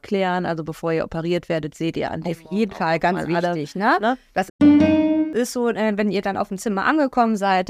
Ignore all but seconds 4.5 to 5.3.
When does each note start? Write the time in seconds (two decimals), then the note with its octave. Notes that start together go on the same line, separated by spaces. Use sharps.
4.61 D4
4.80 D#4